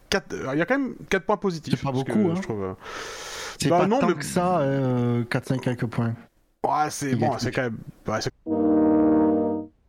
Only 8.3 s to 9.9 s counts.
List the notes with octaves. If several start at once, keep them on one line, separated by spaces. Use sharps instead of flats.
G2 A#3 D#4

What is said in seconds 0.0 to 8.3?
quatre- euh, il y a quand même 4 points positifs. C'est pas que, beaucoup, euh, hein. Je trouve, euh, C'est Bah pas non, tant mais- que ça, euh, 4-5 quelques points. Ouais, c'est bon, est- c'est quand même, ouais, c'est